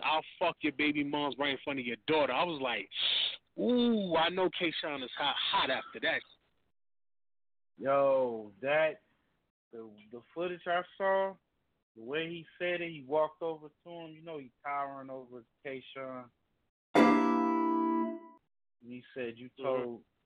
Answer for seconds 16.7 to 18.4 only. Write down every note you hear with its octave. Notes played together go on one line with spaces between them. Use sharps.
A#3 D4 E4 G4 B4 F5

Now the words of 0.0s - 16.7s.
"I'll fuck your baby moms right in front of your daughter." I was like, "Ooh, I know K. Shine is hot hot after that." Yo, that the the footage I saw, the way he said it, he walked over to him. You know, he towering over K. Shine,